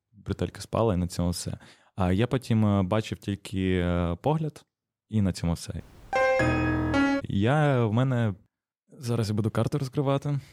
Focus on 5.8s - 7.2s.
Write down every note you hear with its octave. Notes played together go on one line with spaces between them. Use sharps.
C5 G5
E1 D#4 G#6 D#7
C#4